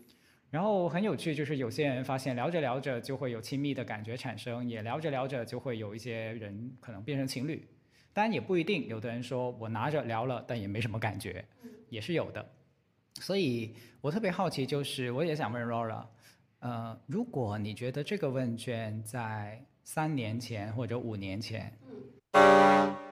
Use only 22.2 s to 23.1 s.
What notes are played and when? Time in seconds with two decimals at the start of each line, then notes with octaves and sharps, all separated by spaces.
22.35 G2 C#3 G3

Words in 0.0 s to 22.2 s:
然后很有趣，就是有些人发现聊着聊着就会有亲密的感觉产生，也聊着聊着就会有一些人可能变成情侣。当然也不一定，有的人说我拿着聊了，但也没什么感觉，也是有的。所以我特别好奇，就是我也想问 Laura，呃，如果你觉得这个问卷在三年前或者五年前，嗯，